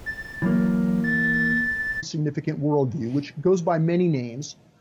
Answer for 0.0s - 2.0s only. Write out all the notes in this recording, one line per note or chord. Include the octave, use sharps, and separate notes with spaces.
A6
E3 F#3 A#3
A6